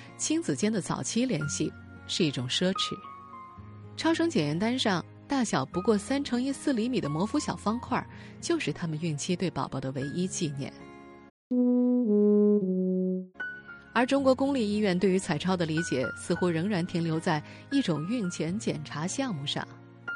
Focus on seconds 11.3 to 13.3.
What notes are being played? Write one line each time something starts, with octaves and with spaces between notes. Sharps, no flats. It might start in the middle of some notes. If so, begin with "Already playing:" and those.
B3
G#3
F#3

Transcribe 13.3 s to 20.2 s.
而中国公立医院对于彩超的理解，似乎仍然停留在一种孕前检查项目上。